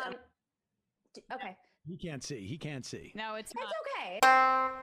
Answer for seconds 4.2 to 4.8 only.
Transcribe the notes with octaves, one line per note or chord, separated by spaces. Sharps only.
C4